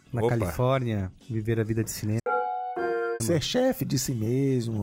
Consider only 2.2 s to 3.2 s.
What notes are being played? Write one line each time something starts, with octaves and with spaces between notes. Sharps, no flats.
B4 F#5 G#5
F4 A#4 G6